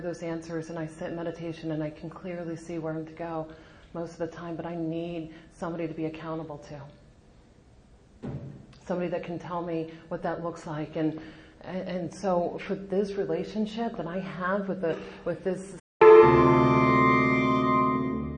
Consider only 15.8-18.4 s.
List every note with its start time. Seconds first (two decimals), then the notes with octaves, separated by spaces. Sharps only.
16.01 F4 A4 D#5 C6 D6
16.23 D2 C3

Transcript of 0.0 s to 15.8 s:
those answers, and I sit meditation and I can clearly see where I'm to go most of the time, but I need somebody to be accountable to. Somebody that can tell me what that looks like. And, and so for this relationship that I have with the, with this